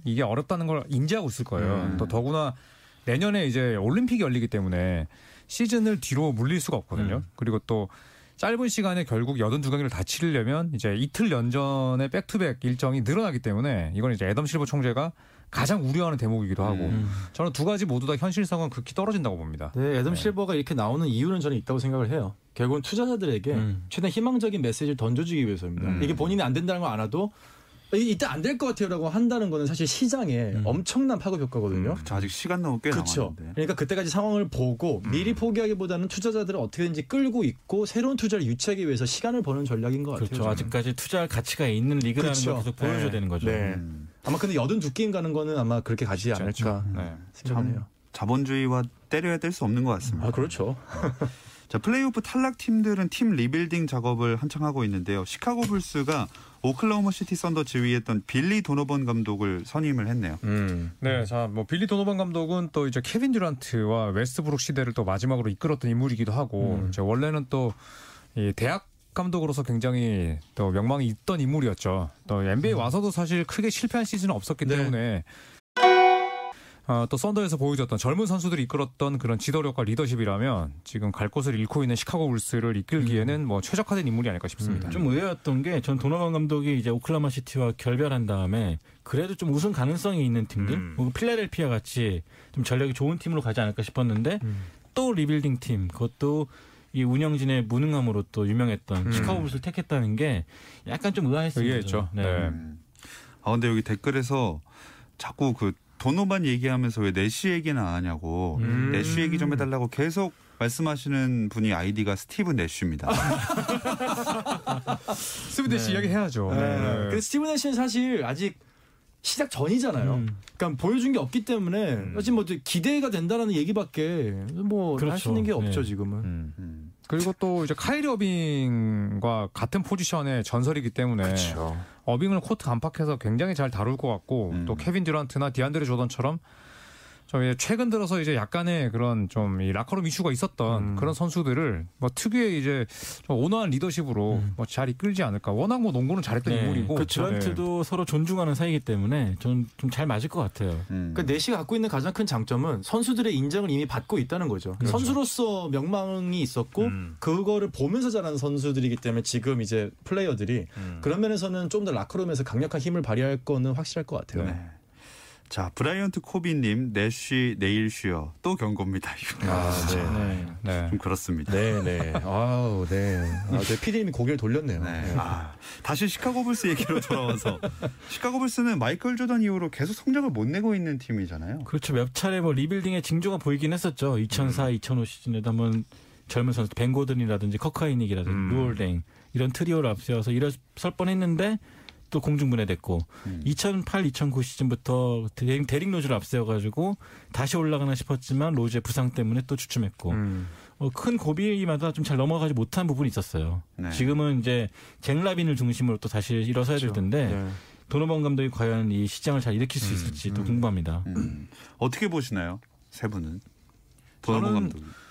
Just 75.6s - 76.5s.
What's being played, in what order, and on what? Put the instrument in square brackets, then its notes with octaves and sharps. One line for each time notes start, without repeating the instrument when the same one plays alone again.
[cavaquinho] B4
G5
F#4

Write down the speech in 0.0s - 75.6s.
이게 어렵다는 걸 인지하고 있을 거예요. 또 더구나 내년에 이제 올림픽이 열리기 때문에 시즌을 뒤로 물릴 수가 없거든요. 그리고 또 짧은 시간에 결국 82경기를 다 치르려면 이제 이틀 연전의 back-to-back 일정이 늘어나기 때문에 이건 이제 애덤 실버 총재가 가장 우려하는 대목이기도 하고 저는 두 가지 모두 다 현실성은 극히 떨어진다고 봅니다. 네, 애덤 실버가 이렇게 나오는 이유는 저는 있다고 생각을 해요. 결국은 투자자들에게 음. 최대한 희망적인 메시지를 던져주기 위해서입니다. 음. 이게 본인이 안 된다는 걸 알아도 이- 이때 안 될 것 같아요라고 한다는 거는 사실 시장에 엄청난 파급 효과거든요. 저 아직 시간 너무 꽤 그렇죠. 남았는데. 그러니까 그때까지 상황을 보고 미리 포기하기보다는 투자자들을 어떻게든지 끌고 있고 새로운 투자를 유치하기 위해서 시간을 버는 전략인 것 같아요. 그렇죠. 저는. 아직까지 투자할 가치가 있는 리그라는 그렇죠. 걸 계속 보여줘야 네. 되는 거죠. 네. 음. 아마 근데 여든 두 게임 가는 거는 아마 그렇게 가지 않을까 네. 생각해요. 자본주의와 떼려야 뗄 수 없는 것 같습니다. 아 그렇죠. 자, 플레이오프 탈락 팀들은 팀 리빌딩 작업을 한창 하고 있는데요. 시카고 불스가 오클라호마 시티 썬더 지휘했던 빌리 도노번 감독을 선임을 했네요. 음. 네, 자, 뭐 빌리 도노반 감독은 또 이제 케빈 듀란트와 웨스트브룩 시대를 또 마지막으로 이끌었던 인물이기도 하고, 이제 원래는 또 이 대학 감독으로서 굉장히 또 명망이 있던 인물이었죠. 또 NBA 와서도 사실 크게 실패한 시즌은 없었기 네. 때문에